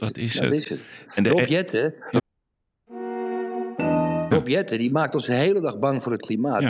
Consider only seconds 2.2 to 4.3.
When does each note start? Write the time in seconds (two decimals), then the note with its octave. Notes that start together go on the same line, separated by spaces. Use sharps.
2.92 A#3 F#4
3.79 E2 D4 D#5 E7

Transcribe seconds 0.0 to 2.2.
Dat is het. En En de- Rob, Jetten, Ja.